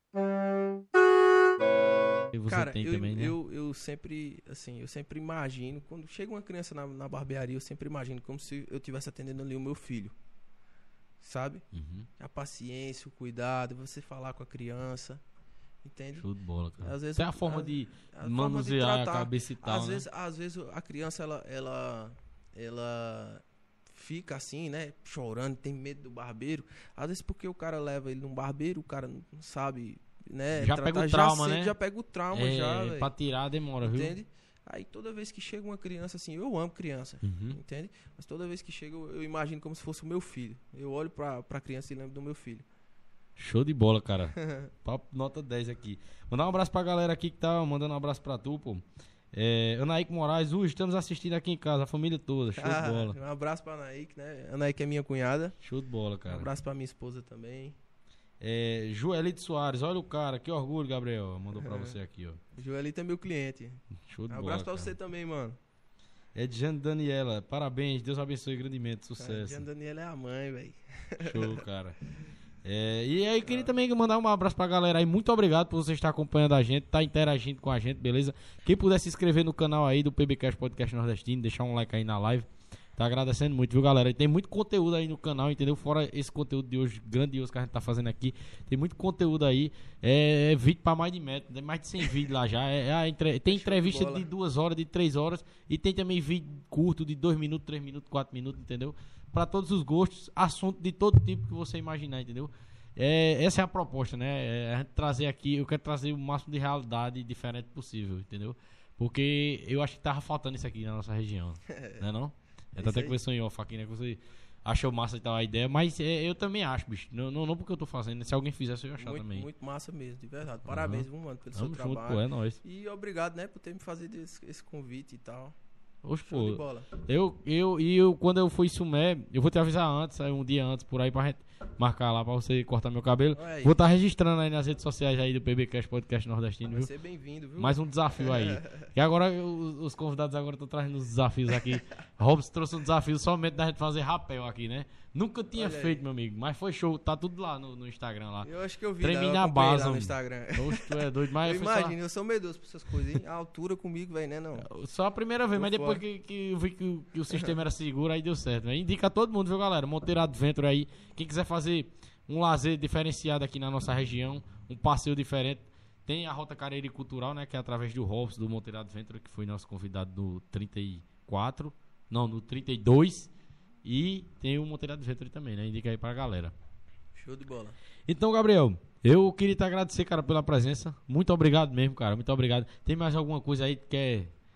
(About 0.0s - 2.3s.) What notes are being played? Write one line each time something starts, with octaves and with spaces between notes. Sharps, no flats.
G3
F#4 G#4
A2 C3 B4 C#5